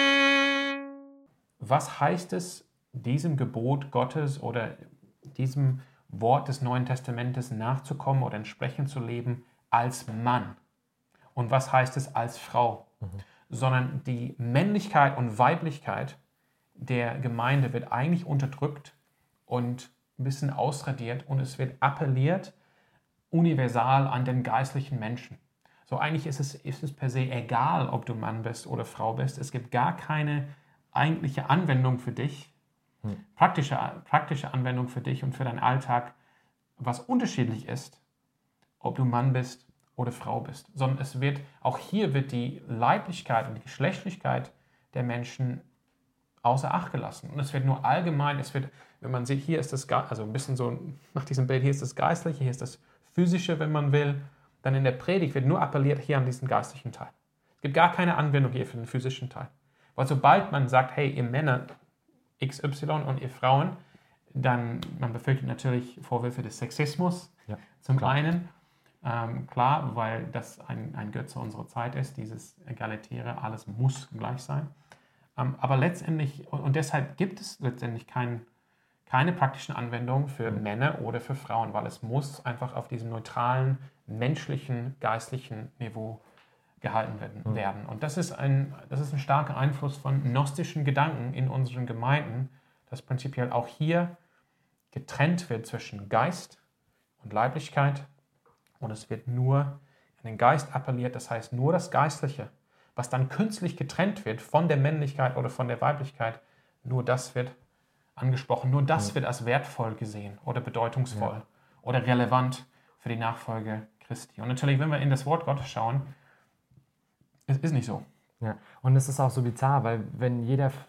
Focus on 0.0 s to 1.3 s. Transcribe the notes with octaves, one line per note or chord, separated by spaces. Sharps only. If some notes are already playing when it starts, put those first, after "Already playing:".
Already playing: C#4